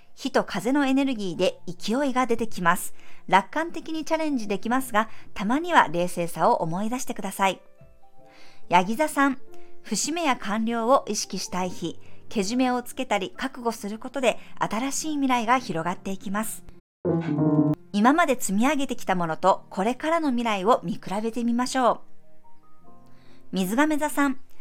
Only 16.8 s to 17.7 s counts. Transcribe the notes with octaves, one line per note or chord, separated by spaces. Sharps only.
F3
E3
D3
D#3
D3
D3